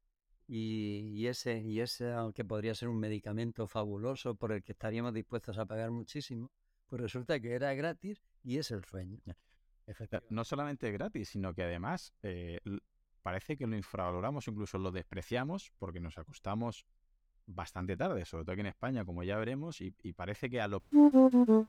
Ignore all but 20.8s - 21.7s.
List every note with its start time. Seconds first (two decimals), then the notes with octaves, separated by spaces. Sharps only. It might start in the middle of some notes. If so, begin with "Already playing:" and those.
20.93 D4
21.13 C4
21.32 B3
21.47 A3